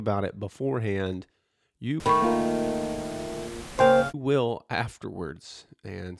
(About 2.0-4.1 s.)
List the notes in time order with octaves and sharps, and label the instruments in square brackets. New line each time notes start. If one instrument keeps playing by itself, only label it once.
[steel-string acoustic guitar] D#3 A3 [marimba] B5 C#6
[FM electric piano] A#3 F4 A#4
[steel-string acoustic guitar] C#3 F5 [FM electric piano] A#3 G5 C6 [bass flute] C5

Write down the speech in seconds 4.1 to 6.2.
will afterwards. And